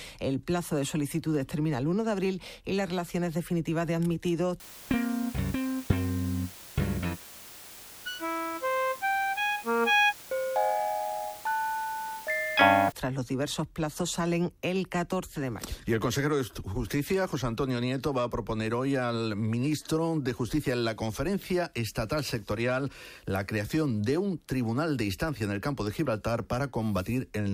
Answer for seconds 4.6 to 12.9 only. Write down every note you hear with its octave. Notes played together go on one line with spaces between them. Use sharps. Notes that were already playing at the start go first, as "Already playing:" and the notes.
A#3 C4
C2 F#2
C4
F#2 C4
C#2 G2 F#3
F2 E3
F#6
E4
C5
G5
G#5
A#3
G#5
C5
D#5 F#5 G#5
A5 F#6
D#5 A6 C7
G2 C#4 G#5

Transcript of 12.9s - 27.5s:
tras los diversos plazos salen el 14 de mayo. Y el consejero de Justicia José Antonio Nieto, va a proponer hoy al ministro de Justicia en la conferencia estatal sectorial la creación de un tribunal de instancia en el campo de Gibraltar para combatir el